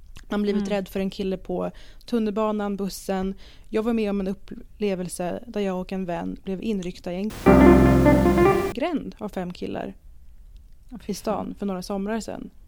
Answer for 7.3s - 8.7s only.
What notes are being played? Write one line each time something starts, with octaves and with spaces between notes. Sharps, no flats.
C2 C3 F3 D4 G4
D4
F4
F4
D4
F4
F4
G4